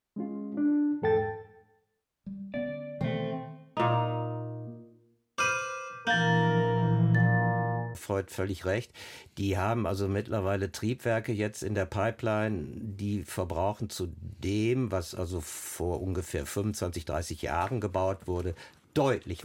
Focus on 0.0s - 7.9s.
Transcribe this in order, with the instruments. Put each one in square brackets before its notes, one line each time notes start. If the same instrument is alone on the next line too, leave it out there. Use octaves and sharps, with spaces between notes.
[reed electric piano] G#3 C#4 F4
D4
E2 G#2 A4 G5 A6
[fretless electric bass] G3
[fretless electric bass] D3 B3 C#4 [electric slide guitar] D5
[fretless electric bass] B2 E3 B3 [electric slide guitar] D#3 A3 [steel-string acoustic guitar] C4
[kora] A#2 D#4
[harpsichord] B4 C5 [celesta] D6 F6 D#7
[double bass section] A#1 E3 [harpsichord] A#3 [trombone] A#4 [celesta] G6 A6
[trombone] A#2 [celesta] A6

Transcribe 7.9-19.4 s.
Freud völlig recht, die haben also mittlerweile Triebwerke jetzt in der Pipeline, die verbrauchen zu dem, was also vor ungefähr 25, 30 Jahren gebaut wurde, deutlich